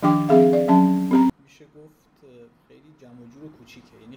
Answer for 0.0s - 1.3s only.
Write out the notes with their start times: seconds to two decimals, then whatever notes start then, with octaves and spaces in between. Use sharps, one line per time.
0.03 D#3 F3 D4 G4 G5 D6
0.29 F3 C4 G#4 E5 F5
0.53 D5
0.68 F#3 C#4 A5
1.11 C4 G4 A#5